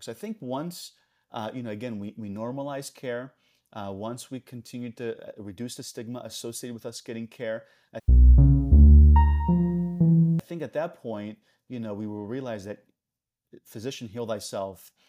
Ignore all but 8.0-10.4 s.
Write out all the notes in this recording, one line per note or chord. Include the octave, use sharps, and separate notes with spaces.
B1
C#3
D2
A#5
F3
E3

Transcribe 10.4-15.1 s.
think at that point, you know, we will realize that physician heal thyself